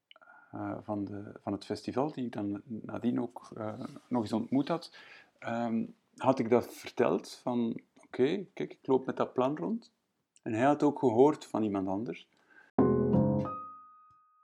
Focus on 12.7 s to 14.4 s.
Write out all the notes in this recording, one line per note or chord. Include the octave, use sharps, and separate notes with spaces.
F1 G#3 B3 F#4 F#5 C6
F#1 G#2
D#6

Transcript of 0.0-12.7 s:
van, de, van het festival, die ik dan nadien ook nog eens ontmoet had, um, had ik dat verteld van, oké, kijk, ik loop met dat plan rond. En hij had ook gehoord van iemand anders.